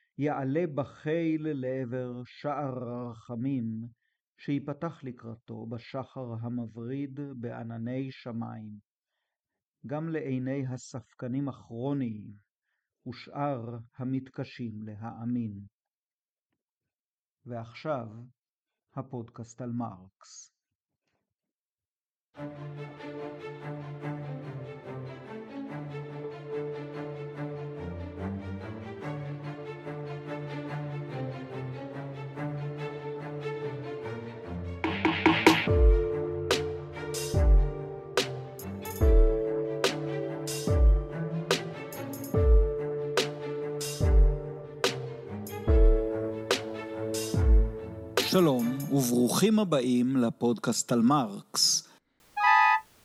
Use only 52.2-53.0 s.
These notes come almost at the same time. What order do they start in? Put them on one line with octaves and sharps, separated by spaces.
G#5 D#6 B5 A5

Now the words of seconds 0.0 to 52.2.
יעלה בחיל לעבר שער הרחמים, שיפתח לקראתו בשחר המבריד בענני שמיים. גם לעיני הספקנים הכרוניים ושאר המתקשים להאמין. ועכשיו, הפודקאסט על מרקס. שלום וברוכים הבאים לפודקאסט על מרקס.